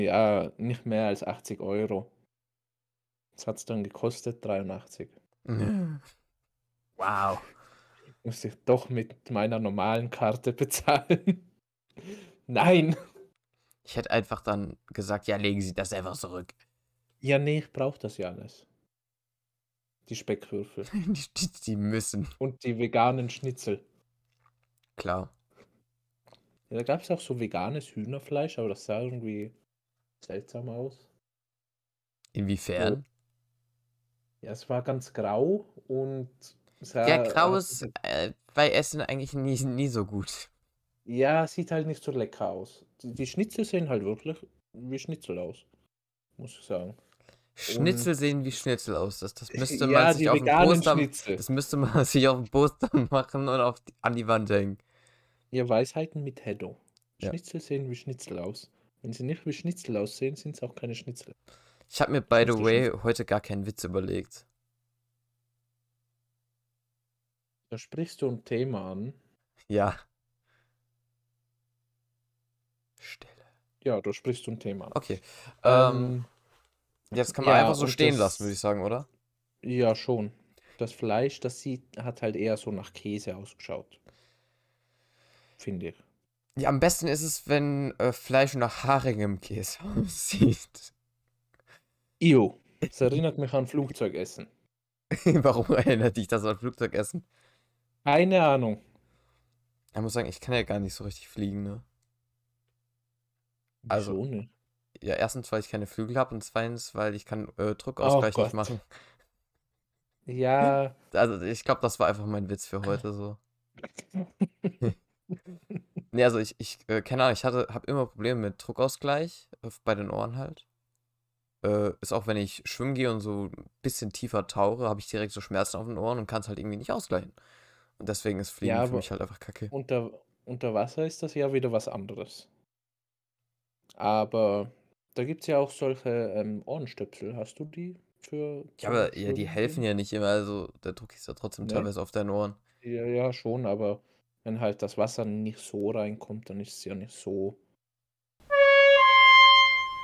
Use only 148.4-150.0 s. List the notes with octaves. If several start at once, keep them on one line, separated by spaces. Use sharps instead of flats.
C#5
C6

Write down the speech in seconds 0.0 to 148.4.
ja, nicht mehr als 80 Euro. Das hat es dann gekostet, 83. Wow. Musste ich doch mit meiner normalen Karte bezahlen. Nein. Ich hätte einfach dann gesagt, ja, legen Sie das einfach zurück. Ja, nee, ich brauche das ja alles. Die Speckwürfel Die, die, die müssen. und die veganen Schnitzel. Klar. Ja, da gab es auch so veganes Hühnerfleisch, aber das sah irgendwie seltsam aus. Inwiefern? Ja, es war ganz grau und sah, Ja, grau ist äh, bei Essen eigentlich nie, nie so gut. Ja, sieht halt nicht so lecker aus. Die, die Schnitzel sehen halt wirklich wie Schnitzel aus, muss ich sagen. Schnitzel sehen wie Schnitzel aus. Das, das müsste ja, man sich auf dem Poster. Schnitzel. Das müsste man sich auf dem Poster machen und auf die, an die Wand hängen. Ja, Weisheiten mit Heddo. Ja. Schnitzel sehen wie Schnitzel aus. Wenn sie nicht wie Schnitzel aussehen, sind es auch keine Schnitzel. Ich habe mir, by the way, heute gar keinen Witz überlegt. Da sprichst du ein Thema an. Ja. Stille. Ja, da sprichst du ein Thema an. Okay. Ähm, jetzt kann man ja, einfach so stehen das- lassen, würde ich sagen, oder? Ja, schon. Das Fleisch, das sieht, hat halt eher so nach Käse ausgeschaut. Finde ich. Ja, am besten ist es, wenn äh, Fleisch nach haarigem Käse aussieht. Io. Das erinnert mich an Flugzeugessen. Warum erinnert dich das an Flugzeugessen? Keine Ahnung. Ich muss sagen, ich kann ja gar nicht so richtig fliegen, ne? Also- Wieso nicht? Ja, erstens, weil ich keine Flügel habe und zweitens, weil ich kann äh, Druckausgleich nicht Gott. machen. Ja, Also ich glaube, das war einfach mein Witz für heute so. Nee, also ich, ich äh, keine Ahnung, ich hatte, habe immer Probleme mit Druckausgleich äh, bei den Ohren halt. Äh, ist auch wenn ich schwimmen gehe und so ein bisschen tiefer tauche, habe ich direkt so Schmerzen auf den Ohren und kann es halt irgendwie nicht ausgleichen. Und deswegen ist Fliegen Ja, für mich halt einfach kacke. unter, unter Wasser ist das ja wieder was anderes. Aber da gibt es ja auch solche ähm, Ohrenstöpsel. Hast du die für Ja, aber ja, die helfen ja nicht immer, also der Druck ist ja trotzdem Nee. teilweise auf deinen Ohren. Ja, ja, schon, aber wenn halt das Wasser nicht so reinkommt, dann ist es ja nicht so,